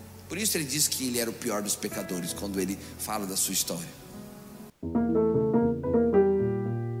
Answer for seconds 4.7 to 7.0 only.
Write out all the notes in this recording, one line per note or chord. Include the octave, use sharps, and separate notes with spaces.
E2
A#3 A#4
E3
A3 A4
C#3 A3 A4
A#3 A#4
E2
E2 B4
A#3 A#4
G3 G4
A#2
A#2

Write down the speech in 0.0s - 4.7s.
Por isso ele diz que ele era o pior dos pecadores quando ele fala da sua história.